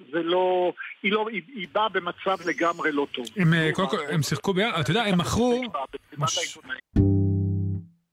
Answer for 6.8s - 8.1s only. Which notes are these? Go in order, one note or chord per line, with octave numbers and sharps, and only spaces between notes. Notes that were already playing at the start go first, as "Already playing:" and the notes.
G2 E3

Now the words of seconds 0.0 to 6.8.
זה לא, היא לא, היא, היא באה במצב לגמרי לא טוב. הם, אה, קודם כל, הם שיחקו ביחד, אתה יודע, הם מכרו...